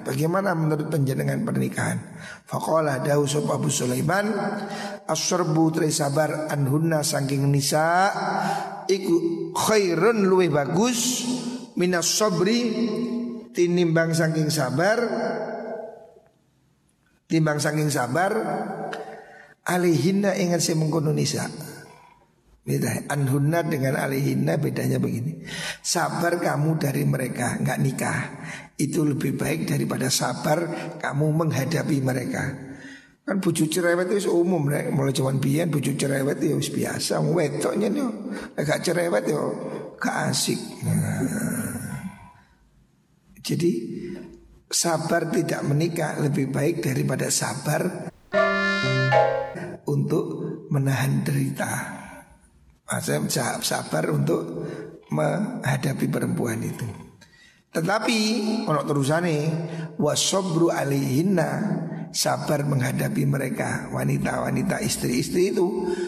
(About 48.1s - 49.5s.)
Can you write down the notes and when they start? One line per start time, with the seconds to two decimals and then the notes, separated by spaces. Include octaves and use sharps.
48.34 G3 F4 D#5 E5 D6
48.83 C3 D5
49.12 A#4 C5 C#5 D#5 E5 G#5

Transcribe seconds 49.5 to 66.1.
untuk menahan derita saya sabar untuk menghadapi perempuan itu. Tetapi kalau terusane wasobru alihinna sabar menghadapi mereka wanita-wanita istri-istri itu